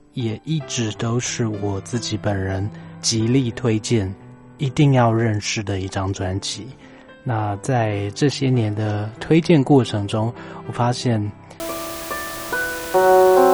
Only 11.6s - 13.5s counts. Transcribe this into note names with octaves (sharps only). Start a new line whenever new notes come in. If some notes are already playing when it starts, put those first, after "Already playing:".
Already playing: E4
D5
D5
B4
F#3
C4